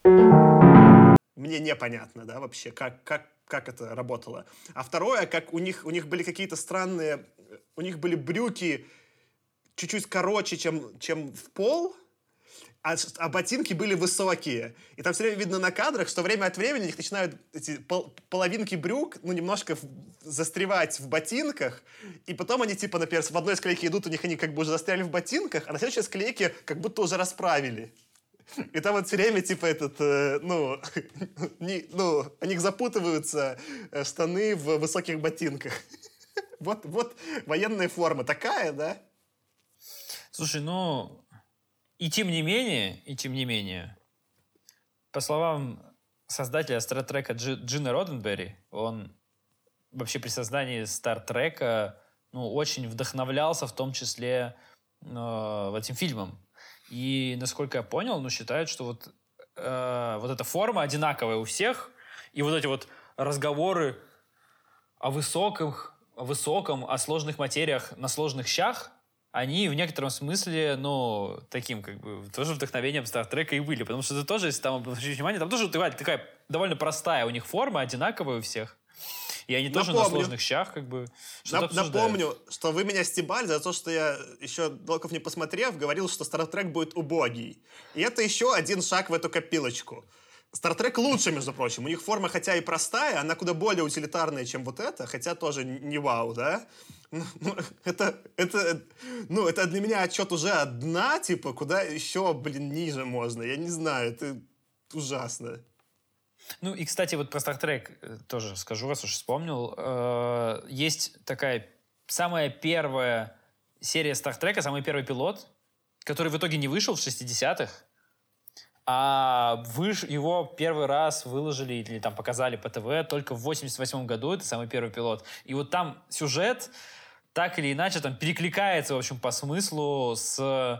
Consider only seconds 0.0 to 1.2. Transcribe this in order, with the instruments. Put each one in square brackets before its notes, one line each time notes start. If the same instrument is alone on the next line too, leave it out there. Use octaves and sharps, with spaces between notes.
[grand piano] F#3
A3
D#3 F#3
C#3 F3
A2
A2